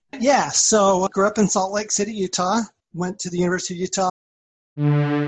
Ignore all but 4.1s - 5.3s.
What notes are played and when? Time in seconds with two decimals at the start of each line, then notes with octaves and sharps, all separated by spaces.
4.76 D3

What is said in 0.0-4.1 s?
Yeah. So, I grew up in Salt Lake City, Utah. Went to the University of Utah.